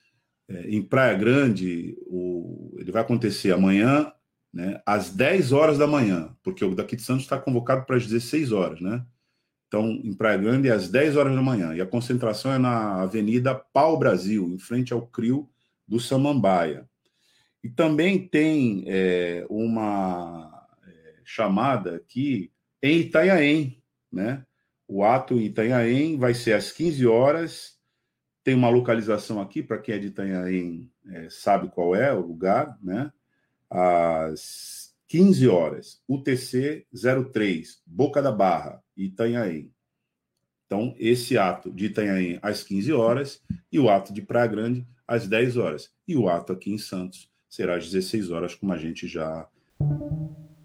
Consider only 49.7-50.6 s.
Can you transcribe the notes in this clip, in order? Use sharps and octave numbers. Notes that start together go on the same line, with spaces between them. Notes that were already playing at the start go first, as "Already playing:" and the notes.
D3
D4
D4
D#3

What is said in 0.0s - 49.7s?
É, em Praia Grande, o, ele vai acontecer amanhã, né, às 10 horas da manhã, porque o daqui de Santos está convocado para as 16 horas, né? Então, em Praia Grande, é às 10 horas da manhã. E a concentração é na Avenida Pau Brasil, em frente ao CRIO do Samambaia. E também tem é, uma é, chamada aqui em Itanhaém, né? O ato em Itanhaém vai ser às 15 horas. Tem uma localização aqui, para quem é de Itanhaém é, sabe qual é o lugar, né? Às 15 horas, UTC 03, Boca da Barra, Itanhaém. Então, esse ato de Itanhaém às 15 horas e o ato de Praia Grande às 10 horas. E o ato aqui em Santos será às 16 horas, como a gente já